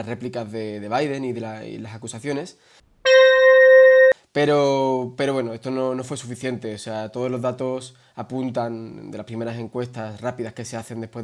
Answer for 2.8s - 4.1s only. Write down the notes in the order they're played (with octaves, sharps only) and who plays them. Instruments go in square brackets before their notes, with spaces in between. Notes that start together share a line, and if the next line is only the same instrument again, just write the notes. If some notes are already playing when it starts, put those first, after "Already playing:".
[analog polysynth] C5 A#6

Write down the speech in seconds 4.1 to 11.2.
Pero, pero bueno, esto no, fue suficiente. O sea, todos los datos apuntan de las primeras encuestas rápidas que se hacen después